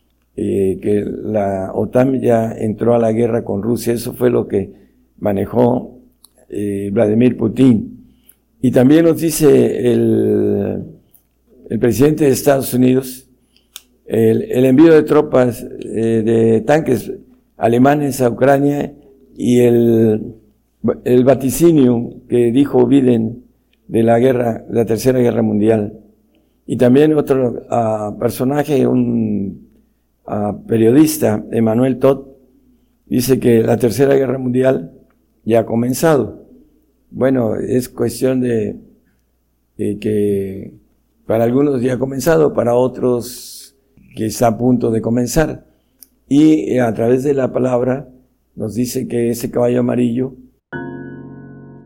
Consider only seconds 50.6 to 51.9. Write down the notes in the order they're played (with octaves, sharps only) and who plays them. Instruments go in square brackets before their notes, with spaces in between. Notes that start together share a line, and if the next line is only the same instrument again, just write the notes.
[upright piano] F#1 C4 F4 A#5 F#6 G#6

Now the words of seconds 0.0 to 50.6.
eh, que la OTAN ya entró a la guerra con Rusia. Eso fue lo que manejó eh, Vladimir Putin. Y también nos dice el, el presidente de Estados Unidos, el, el envío de tropas, eh, de tanques alemanes a Ucrania y el, el vaticinio que dijo Biden de la guerra, de la tercera guerra mundial. Y también otro uh, personaje, un periodista, Emanuel Todd, dice que la tercera guerra mundial ya ha comenzado. Bueno, es cuestión de, que para algunos ya ha comenzado, para otros que está a punto de comenzar. Y eh, a través de la palabra nos dice que ese caballo amarillo